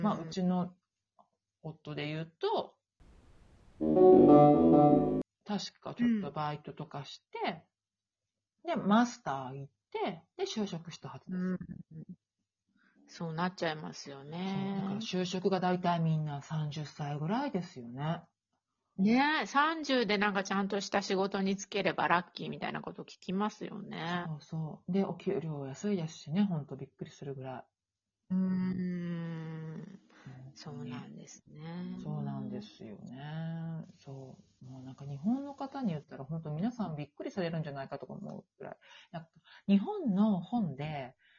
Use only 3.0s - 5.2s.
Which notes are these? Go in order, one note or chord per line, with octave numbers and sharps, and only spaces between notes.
D#2
F#3
G1
D3
E2
D3
G#1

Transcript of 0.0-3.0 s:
まあ、うちの夫で言うと、